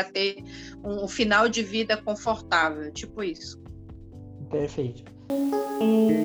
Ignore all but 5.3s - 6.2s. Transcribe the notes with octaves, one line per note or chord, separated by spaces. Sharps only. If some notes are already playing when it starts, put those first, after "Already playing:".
Already playing: C#4
G#4
A3
D#3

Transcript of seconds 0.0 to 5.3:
ter um, um, final de vida confortável, tipo isso. Perfeito.